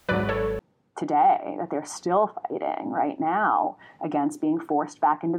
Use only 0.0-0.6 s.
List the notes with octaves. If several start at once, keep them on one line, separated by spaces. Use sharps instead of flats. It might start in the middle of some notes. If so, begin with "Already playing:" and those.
G#1 G#2 F#3 B4 D5
A4 C#5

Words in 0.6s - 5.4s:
today, that they're still fighting right now against being forced back into